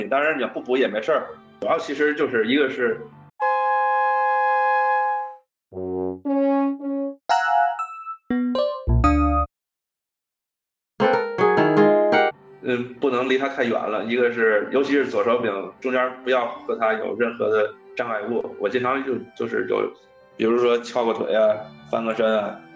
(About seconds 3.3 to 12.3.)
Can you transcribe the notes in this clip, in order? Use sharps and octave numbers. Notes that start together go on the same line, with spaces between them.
C5 G#5
F#2
C#4
C#4
F5 F#5 G#5 A#5 E6 F#6
E6
B3
C5 D5
B1 A#2
D2 D4 F5 D#6
A#3 C4 A4 B4
A#4
F#3 G#4
D#3 E4 A#4
G#3 F4
G4 A#4 F5 F#5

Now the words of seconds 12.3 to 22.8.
嗯，不能离它太远了；一个是，尤其是左手柄中间不要和它有任何的障碍物。我经常就就是有，比如说翘个腿啊、翻个身啊，